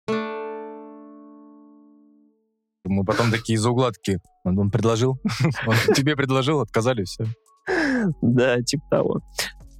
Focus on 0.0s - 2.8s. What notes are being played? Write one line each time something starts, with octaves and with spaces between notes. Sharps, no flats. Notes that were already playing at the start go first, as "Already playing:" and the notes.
A3 D4